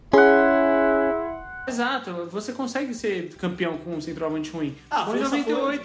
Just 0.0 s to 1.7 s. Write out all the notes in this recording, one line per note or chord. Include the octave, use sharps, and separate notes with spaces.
C#4 E4 G#4 F#5 C6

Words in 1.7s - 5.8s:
exato, você consegue ser campeão com um centroavante ruim. Ah, foi em França 98.